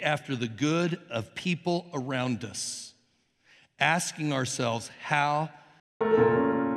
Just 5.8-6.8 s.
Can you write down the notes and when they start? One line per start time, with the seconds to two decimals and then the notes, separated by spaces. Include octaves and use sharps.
6.01 A3 A#4
6.11 A4
6.17 A#2 A#4
6.35 C#4 A4
6.51 C#4